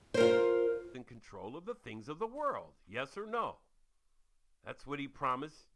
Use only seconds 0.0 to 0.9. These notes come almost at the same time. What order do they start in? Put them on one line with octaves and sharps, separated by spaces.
C5 A#4 F4